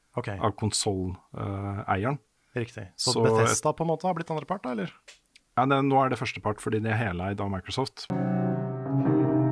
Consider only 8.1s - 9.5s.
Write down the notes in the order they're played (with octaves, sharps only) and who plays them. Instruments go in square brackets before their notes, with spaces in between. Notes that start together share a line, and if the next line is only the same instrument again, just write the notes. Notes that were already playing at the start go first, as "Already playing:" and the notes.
Already playing: [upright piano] C3 [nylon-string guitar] D#3 F#3 C#4 F#4 C5
[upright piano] C#3
C#3
C3 D#3
C3 D#3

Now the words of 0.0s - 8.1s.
Okay. av konsolleieren. riktig. Så, så- Bethesda på en måte har blitt andrepart, da, eller? Ja, det, nå er det førstepart fordi det er heleid av Microsoft.